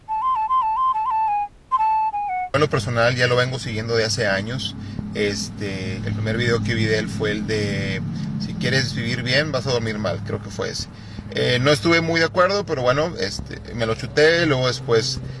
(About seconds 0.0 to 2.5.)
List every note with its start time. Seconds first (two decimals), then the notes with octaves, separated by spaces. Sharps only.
0.09 A5
0.22 C6
0.36 A5
0.49 C6
0.62 A5
0.77 C6
0.94 A5
1.06 C6
1.11 A5
1.28 G#5
1.72 C6
1.78 A5
2.13 G#5
2.29 F#5